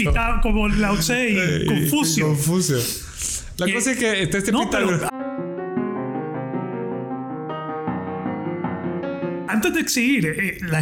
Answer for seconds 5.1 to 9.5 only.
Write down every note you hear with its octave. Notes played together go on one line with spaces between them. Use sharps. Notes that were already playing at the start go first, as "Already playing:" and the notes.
Already playing: C4
C#4
F3
F#4
G#3
C3
D#3
C3
F#3
A#3
C3
C4
D#3
D#4
D#3
F#2
D#3
G#2
F3
F#2
F3
C#4
F3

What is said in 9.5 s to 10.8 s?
antes de seguir, eh, la